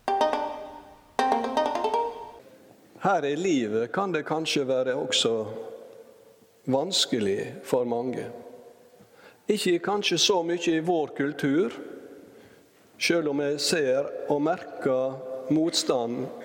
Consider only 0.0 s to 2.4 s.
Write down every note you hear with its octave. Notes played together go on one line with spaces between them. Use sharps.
G4
D#4
D4
C4
A#3
C4
D#4
D4
F4
A4
A#4